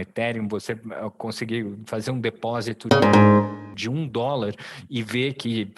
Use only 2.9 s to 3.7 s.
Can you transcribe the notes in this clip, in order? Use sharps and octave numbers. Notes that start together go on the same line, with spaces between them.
C#3
G#2
G#2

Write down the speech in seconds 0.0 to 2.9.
Ethereum, você conseguir fazer um depósito